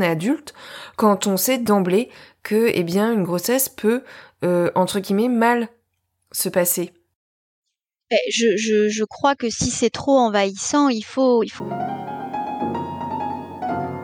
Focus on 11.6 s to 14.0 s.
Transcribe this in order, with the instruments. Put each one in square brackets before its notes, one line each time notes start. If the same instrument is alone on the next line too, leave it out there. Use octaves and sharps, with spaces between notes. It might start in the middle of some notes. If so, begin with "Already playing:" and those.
Already playing: [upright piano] F#2 C#3 F3 G#3 A#5
F5
F#5
G5
G#5
G5
G#5
G#5
F#1 F#2 D3 F3 A#3 G#5
A#5
A#5
A5
G#5
A5
F#5
G1 F2 C#3 F#3 F5